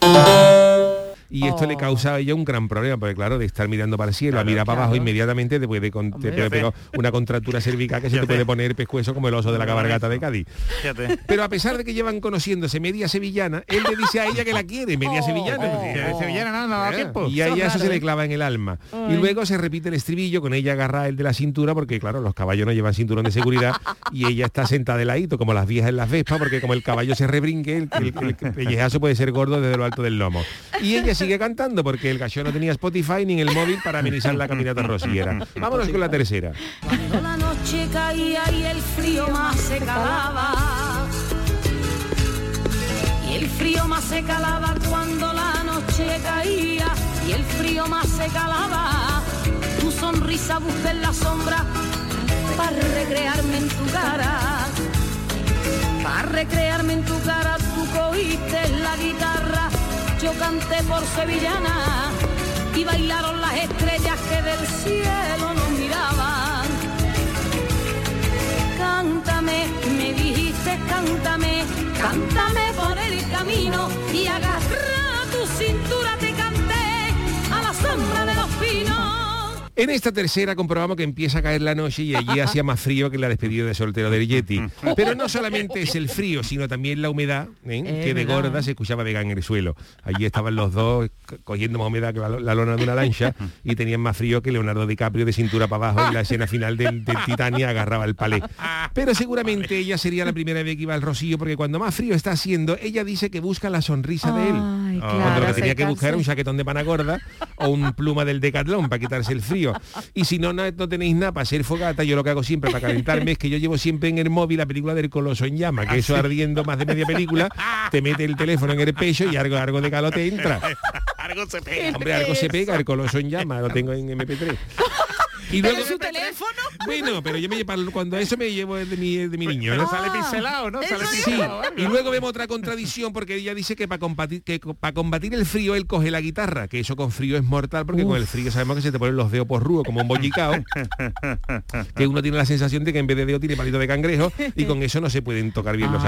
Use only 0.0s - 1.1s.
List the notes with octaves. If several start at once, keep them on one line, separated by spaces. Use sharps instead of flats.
F3
D3
G3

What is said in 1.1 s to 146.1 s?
Y esto Oh. le causa a ella un gran problema, porque claro, de estar mirando para el cielo, a mirar para abajo inmediatamente te puede, con- te Hombre, puede pegar una contractura cervical que se te puede poner pescuezo como el oso de la cabargata de Cádiz. Fíjate. Pero a pesar de que llevan conociéndose media sevillana, él le dice a ella que la quiere, media Oh, sevillana. oh, sevillana, no, no da Eh, tiempo. Y a ella eso se le clava en el alma. Y luego se repite el estribillo con ella agarrada el de la cintura, porque claro, los caballos no llevan cinturón de seguridad y ella está sentada de ladito, como las viejas en las vespas, porque como el caballo se rebrinque, el, el, el pellejazo puede ser gordo desde lo alto del lomo. Y ella sigue cantando, porque el gallo no tenía Spotify ni en el móvil para amenizar la caminata rociera. Vámonos con la tercera. Cuando la noche caía y el frío más se calaba. Y el frío más se calaba cuando la noche caía. Y el frío más se calaba. Tu sonrisa busqué en la sombra para recrearme en tu cara. Para recrearme en tu cara tú cogiste la guitarra. Yo canté por sevillana y bailaron las estrellas que del cielo nos miraban. Cántame, me dijiste cántame, cántame por el camino y agarra tu cintura En esta tercera comprobamos que empieza a caer la noche y allí hacía más frío que la despedida de soltero del Yeti. Pero no solamente es el frío, sino también la humedad, ¿eh? Que de gorda se escuchaba vegan en el suelo. Allí estaban los dos co- cogiendo más humedad que la, la lona de una lancha y tenían más frío que Leonardo DiCaprio de cintura para abajo en la escena final del, del Titania agarraba el palé. Pero seguramente ella sería la primera vez que iba al Rocío porque cuando más frío está haciendo, ella dice que busca la sonrisa de él. Cuando lo que tenía que buscar era un chaquetón de pana gorda o un pluma del decatlón para quitarse el frío. Y si no, no, no tenéis nada para hacer fogata, yo lo que hago siempre para calentarme es que yo llevo siempre en el móvil la película del coloso en llama, que eso ardiendo más de media película, te mete el teléfono en el pecho y algo, algo de calor te entra. Algo se pega. Hombre, algo se pega, el coloso en llama, lo tengo en MP3. Y ¿Pero luego, su teléfono? bueno, pero yo me llevo, cuando eso me llevo de mi, de mi niño, ¿no? Pero sale pincelado, ¿no? Sale Sí, pincelado. y luego vemos otra contradicción porque ella dice que para combatir, que para combatir el frío él coge la guitarra, que eso con frío es mortal porque con el frío sabemos que se te ponen los dedos por rúo como un bollicao, que uno tiene la sensación de que en vez de dedo tiene palito de cangrejo y con eso no se pueden tocar bien los Ah.